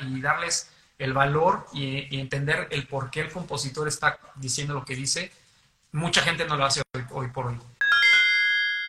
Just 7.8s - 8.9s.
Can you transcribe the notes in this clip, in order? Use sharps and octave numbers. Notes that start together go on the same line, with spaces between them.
G#6
F6
C7
F#6